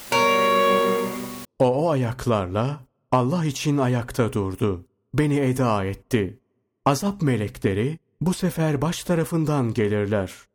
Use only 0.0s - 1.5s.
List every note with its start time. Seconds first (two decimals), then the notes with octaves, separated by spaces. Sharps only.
0.12 B2 G3 A#4 C#5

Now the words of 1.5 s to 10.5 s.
O o ayaklarla Allah için ayakta durdu, beni eda etti. Azap melekleri bu sefer baş tarafından gelirler.